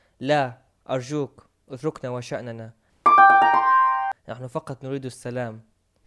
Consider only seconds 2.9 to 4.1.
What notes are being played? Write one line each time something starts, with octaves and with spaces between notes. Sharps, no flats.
D6
G5
G5
A#5
C6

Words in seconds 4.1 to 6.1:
نحن فقط نريد السلام.